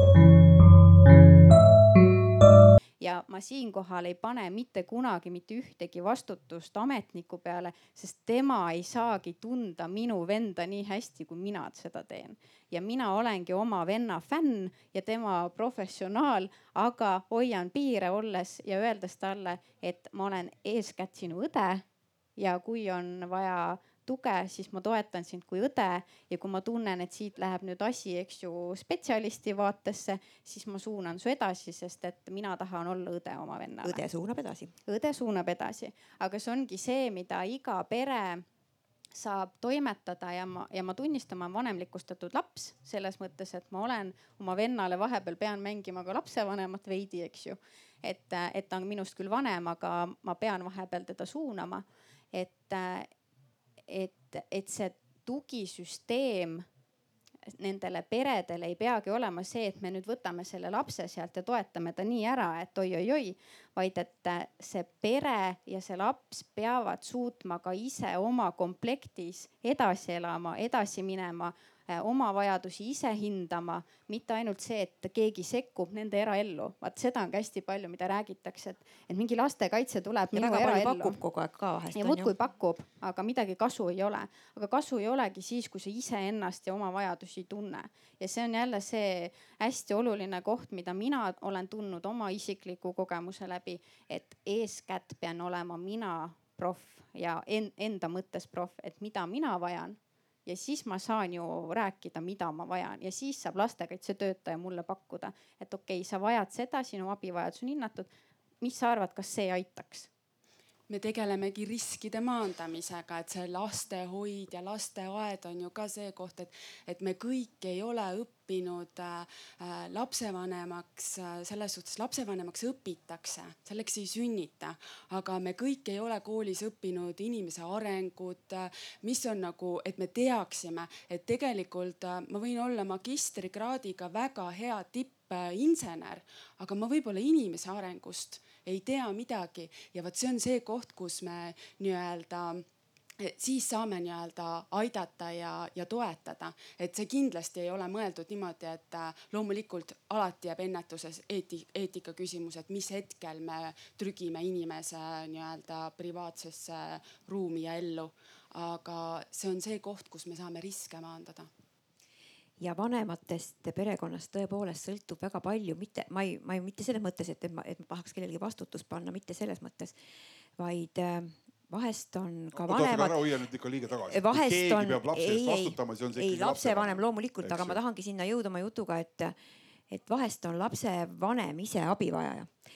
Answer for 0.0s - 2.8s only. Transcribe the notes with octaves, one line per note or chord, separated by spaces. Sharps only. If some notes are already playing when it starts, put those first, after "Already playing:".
Already playing: F#2 C#5
C#3 E3
F#2
C#3 E3
G#2 E5
F#3
G#2 D5